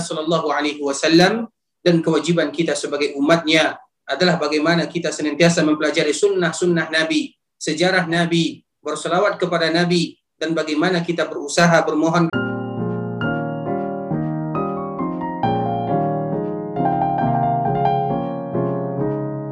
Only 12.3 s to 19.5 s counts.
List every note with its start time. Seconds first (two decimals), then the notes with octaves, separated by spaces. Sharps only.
12.33 A#2 G3 C4 F6
12.77 A#2 F3 G#3
13.21 D#3 A#3 C#4 F4 F6
13.66 G3 C#4 F4
14.11 D#3 A#3 D#4
14.54 G3 C#4 F4 D#6
14.77 C#6
14.99 F3 C4 D#4 C6
15.21 A#5
15.43 A#2 F3 G#3 C#4 G5
15.66 F5
15.87 D#3 G3 C#4 F4 F5
16.32 F3 G#3 D#4
16.76 C#3 F3 C4 D#4 F5
16.85 G5
16.92 F5
17.01 G5
17.09 F5
17.18 C3 D#3 A#3 G5
17.27 F5
17.35 G5
17.43 F5
17.65 C#3 F3 G#3 G5
17.75 F5
17.85 G5
18.09 F3 A#3 C#4
18.53 C3 F3 G#3 C#4 F4
18.98 C#3 G#3 D#4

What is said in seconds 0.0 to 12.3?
sallallahu alaihi wasallam dan kewajiban kita sebagai umatnya adalah bagaimana kita senantiasa mempelajari sunnah-sunnah Nabi, sejarah Nabi, berselawat kepada Nabi, dan bagaimana kita berusaha bermohon